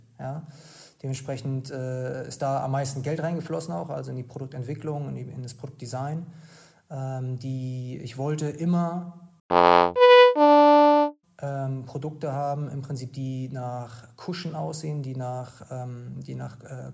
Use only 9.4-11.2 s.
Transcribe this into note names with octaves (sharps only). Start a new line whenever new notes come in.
F2
B4
D4